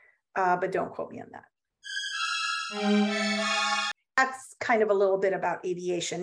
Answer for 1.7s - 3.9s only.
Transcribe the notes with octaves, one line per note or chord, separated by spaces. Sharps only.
G6 G#6
E6 F6 G#6
G#3 G5
E5 A6 C#7
G#5 C#6 D#6 F6 A6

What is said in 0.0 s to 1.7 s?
Uh, but don't quote me on that